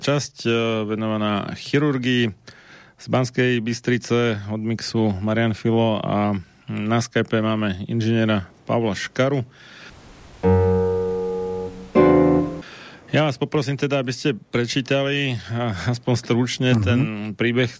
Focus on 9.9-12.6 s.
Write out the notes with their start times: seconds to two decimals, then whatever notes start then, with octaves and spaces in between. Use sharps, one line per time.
10.43 F#2
11.95 E2 C#3 D4 F#4 C5 D5